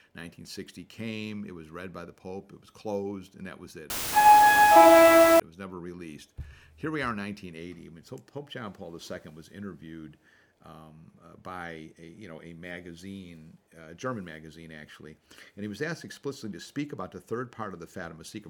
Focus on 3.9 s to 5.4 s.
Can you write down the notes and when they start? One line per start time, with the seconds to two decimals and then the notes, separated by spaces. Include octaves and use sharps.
4.15 G#5
4.72 E4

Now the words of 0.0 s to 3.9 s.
1960 came, it was read by the Pope, it was closed, and that was it.